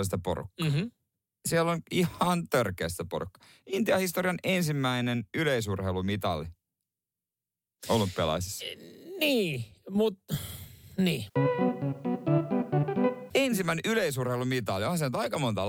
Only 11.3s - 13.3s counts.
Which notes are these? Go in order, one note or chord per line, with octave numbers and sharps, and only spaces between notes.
C#3 B4
F#3 B3
C#3
F#3 B3
D3 E4
G3 B3
D3 F#4
G4
G3 B3
B4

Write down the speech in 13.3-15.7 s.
Ensimmäinen yleisurheilumitali. On se nyt aika monta